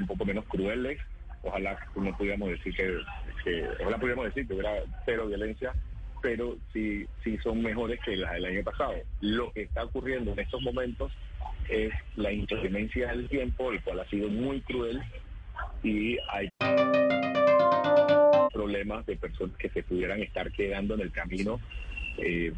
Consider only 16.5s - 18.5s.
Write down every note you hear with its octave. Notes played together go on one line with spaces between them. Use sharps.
C3 G3 D#5
D5
D#5
F5
D#5
D5
C5
F4
D#4
D4
D4
D4
C4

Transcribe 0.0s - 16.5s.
un poco menos crueles ojalá no pudiéramos decir que, ojalá pudiéramos decir que hubiera cero violencia, pero sí, sí son mejores que las del año pasado. Lo que está ocurriendo en estos momentos es la inclemencia del tiempo, el cual ha sido muy cruel y hay